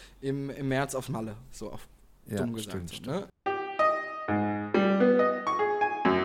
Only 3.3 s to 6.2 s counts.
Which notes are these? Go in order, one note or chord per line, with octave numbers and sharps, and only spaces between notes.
G4
D#5
G#2
G3
B3
D#5
C#6
G#4
G#5
F#2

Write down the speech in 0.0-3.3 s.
im, im März auf Malle, so auf Ja, dumm gesagt, stimmt, so, ne?